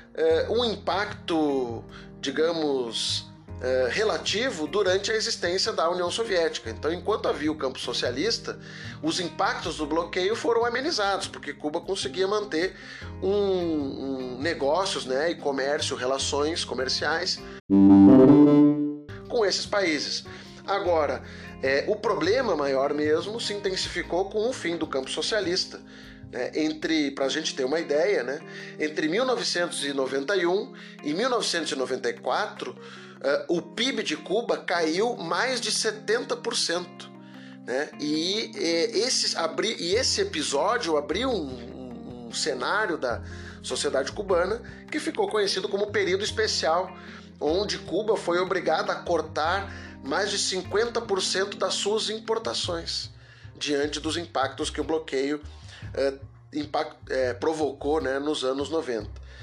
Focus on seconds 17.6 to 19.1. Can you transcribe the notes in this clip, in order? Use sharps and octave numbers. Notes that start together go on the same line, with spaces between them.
G2
G2
C3
C3
D3
D3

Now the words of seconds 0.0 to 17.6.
um impacto, digamos, relativo durante a existência da União Soviética. Então, enquanto havia o campo socialista, os impactos do bloqueio foram amenizados, porque Cuba conseguia manter um, um negócios né, e comércio, relações comerciais